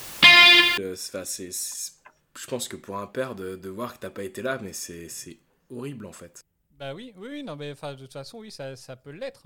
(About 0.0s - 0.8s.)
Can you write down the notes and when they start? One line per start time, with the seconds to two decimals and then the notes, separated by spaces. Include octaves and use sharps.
0.24 F4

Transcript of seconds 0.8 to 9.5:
euh, c'est- je pense que pour un père, de, de voir que t'as pas été là, mais c'est horrible en fait. Bah oui, oui, oui, non, mais enfin, de toute façon, oui, ça, ça peut l'être.